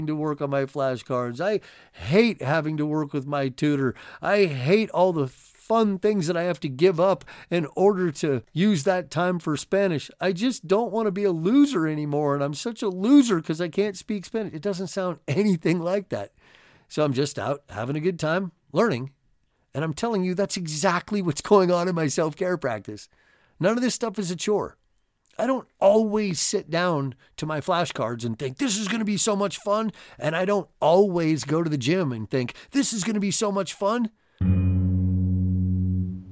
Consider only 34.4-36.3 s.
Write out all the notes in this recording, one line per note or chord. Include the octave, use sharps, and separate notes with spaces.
F#2 F3